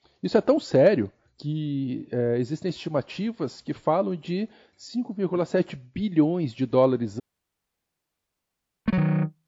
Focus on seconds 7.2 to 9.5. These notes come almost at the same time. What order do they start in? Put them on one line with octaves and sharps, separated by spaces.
A3 F#3 D#3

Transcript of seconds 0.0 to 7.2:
Isso é tão sério que é, existem estimativas que falam de 5,7 bilhões de dólares